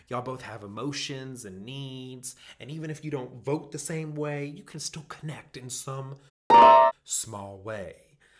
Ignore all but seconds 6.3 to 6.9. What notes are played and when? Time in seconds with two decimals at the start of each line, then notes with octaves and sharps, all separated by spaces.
6.50 A#5
6.54 D5
6.58 C6
6.62 E5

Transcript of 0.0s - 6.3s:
Y'all both have emotions and needs. And even if you don't vote the same way, you can still connect in some